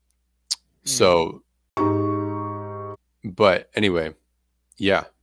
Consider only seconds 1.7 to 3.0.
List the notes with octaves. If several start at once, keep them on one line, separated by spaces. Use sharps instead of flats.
G#2 D#4 G4 C#6